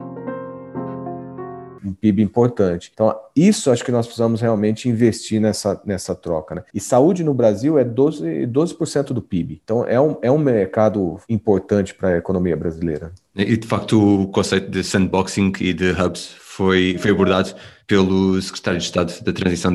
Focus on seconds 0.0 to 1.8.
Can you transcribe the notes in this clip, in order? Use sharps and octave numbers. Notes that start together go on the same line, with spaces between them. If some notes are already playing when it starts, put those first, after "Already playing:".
Already playing: C3 F3 A#3 C4 C#4 C5
A#4
C4 C5
C3 F3 G#3 C4
F4
F#4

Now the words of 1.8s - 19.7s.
um PIB importante. Então, isso acho que nós precisamos realmente investir nessa, nessa troca, né? E saúde no Brasil é 12%, 12 do PIB. Então, é um, é um mercado importante importante para a economia brasileira. E de facto o conceito de sandboxing e de hubs foi, foi abordado pelo secretário de Estado da Transição